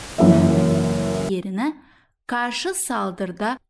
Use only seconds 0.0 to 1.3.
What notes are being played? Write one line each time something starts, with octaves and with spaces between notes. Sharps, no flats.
F#1 F#2 E3 E5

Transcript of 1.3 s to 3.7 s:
yerine karşı saldırıda